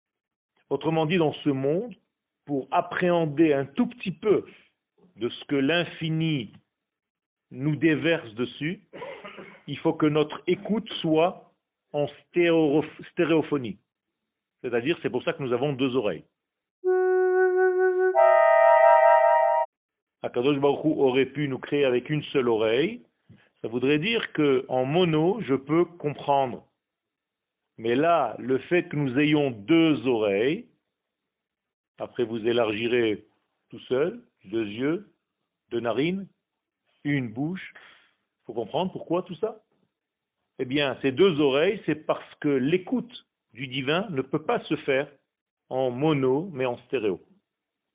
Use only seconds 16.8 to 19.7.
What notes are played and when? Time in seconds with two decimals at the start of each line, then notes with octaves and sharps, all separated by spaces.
16.82 F#4
18.15 D#5 E5 G5 A#5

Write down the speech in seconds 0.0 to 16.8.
Autrement dit, dans ce monde, pour appréhender un tout petit peu de ce que l'infini nous déverse dessus, il faut que notre écoute soit en stéréophonie. C'est-à-dire, c'est pour ça que nous avons deux oreilles.